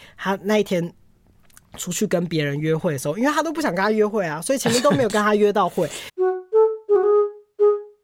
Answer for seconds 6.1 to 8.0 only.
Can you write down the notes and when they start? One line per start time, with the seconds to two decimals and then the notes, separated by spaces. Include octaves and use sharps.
6.18 F#4
6.53 A4
6.89 G#4
6.96 F#4
7.03 G#4
7.59 G#4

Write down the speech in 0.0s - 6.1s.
他那一天。出去跟别人约会的时候，因为他都不想跟他约会啊，所以前面都没有跟他约到会。